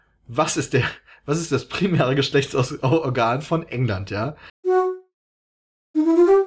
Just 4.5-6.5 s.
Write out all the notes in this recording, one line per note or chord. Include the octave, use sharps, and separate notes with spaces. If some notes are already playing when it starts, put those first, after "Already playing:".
F#4
D#4
E4
F4
G4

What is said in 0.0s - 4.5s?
Was ist der, was ist das primäre Geschlechtsorgan von England, ja?